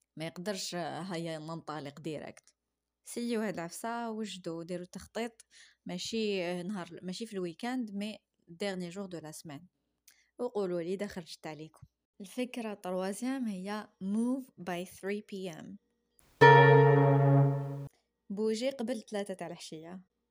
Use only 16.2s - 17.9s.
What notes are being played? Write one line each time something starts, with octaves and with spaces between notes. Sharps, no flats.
C#3 A4 A#4